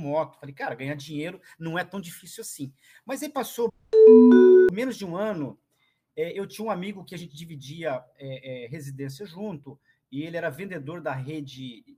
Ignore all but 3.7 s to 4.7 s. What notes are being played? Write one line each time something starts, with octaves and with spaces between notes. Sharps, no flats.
A4
B3
F#4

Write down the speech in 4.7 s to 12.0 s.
menos de um ano, é, eu tinha um amigo que a gente dividia é, é, residência junto, e ele era vendedor da rede